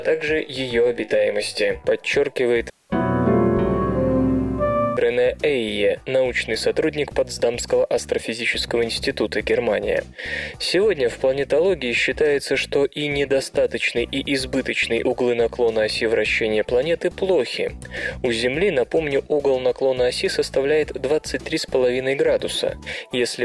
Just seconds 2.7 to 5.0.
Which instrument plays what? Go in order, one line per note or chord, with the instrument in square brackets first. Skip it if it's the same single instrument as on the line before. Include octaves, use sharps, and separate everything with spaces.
[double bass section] F2 B2 D3 [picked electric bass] F#3 [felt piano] B3 E4 [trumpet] C#5
[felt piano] G3 A3 F4
[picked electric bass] C2 F#3 [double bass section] A2 D3 C4
[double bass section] A#2 [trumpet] D5